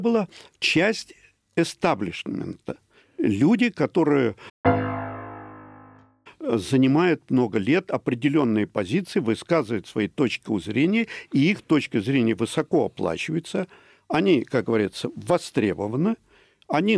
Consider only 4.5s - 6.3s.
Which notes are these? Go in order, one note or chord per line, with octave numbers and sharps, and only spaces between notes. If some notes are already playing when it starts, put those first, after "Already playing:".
G#1 B4 F5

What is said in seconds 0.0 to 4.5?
была часть эстаблишмента. Люди, которые